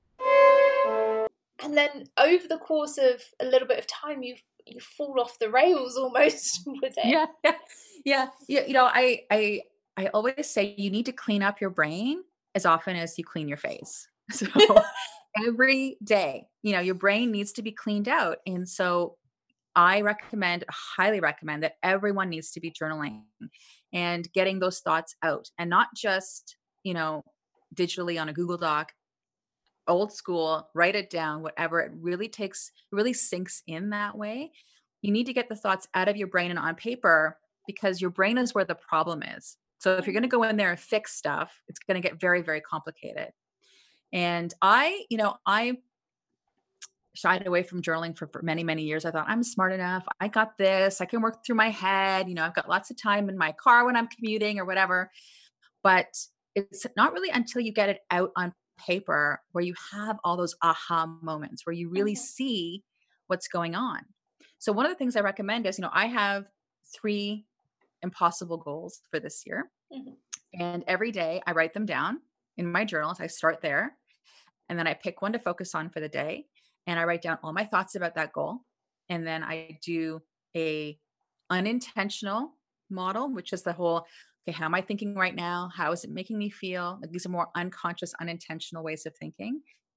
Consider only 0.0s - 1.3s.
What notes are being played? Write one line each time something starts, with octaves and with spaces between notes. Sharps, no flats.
C5 C#5
A3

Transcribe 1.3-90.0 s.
and then over the course of a little bit of time, you you fall off the rails almost with it. Yeah, yeah, yeah. You, you know, I I I always say you need to clean up your brain as often as you clean your face. So every day, you know, your brain needs to be cleaned out, and so I recommend, highly recommend that everyone needs to be journaling and getting those thoughts out, and not just you know digitally on a Google Doc, old school, write it down, whatever. It really takes, really sinks in that way. You need to get the thoughts out of your brain and on paper because your brain is where the problem is. So if you're going to mm-hmm. go in there and fix stuff, it's going to get very, very complicated. And I, you know, I shied away from journaling for, for many, many years. I thought I'm smart enough. I got this. I can work through my head. You know, I've got lots of time in my car when I'm commuting or whatever. But it's not really until you get it out on paper where you have all those aha moments where you really mm-hmm. see what's going on. So one of the things I recommend is, you know, I have three impossible goals for this year. Mm-hmm. And every day I write them down in my journals. I start there and then I pick one to focus on for the day and I write down all my thoughts about that goal. And then I do a unintentional model, which is the whole okay, how am I thinking right now? How is it making me feel? Like these are more unconscious, unintentional ways of thinking.